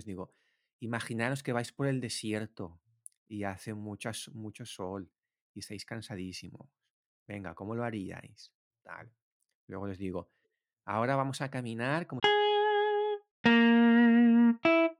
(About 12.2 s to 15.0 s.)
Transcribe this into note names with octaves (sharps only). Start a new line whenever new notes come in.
G#4
A#3
E4